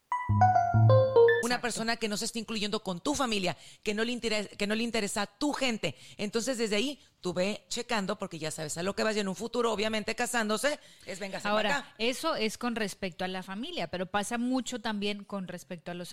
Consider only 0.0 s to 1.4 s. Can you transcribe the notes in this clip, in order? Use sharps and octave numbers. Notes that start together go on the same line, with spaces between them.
B5
G#2
F#5
F5
A2
C5
A#4
A6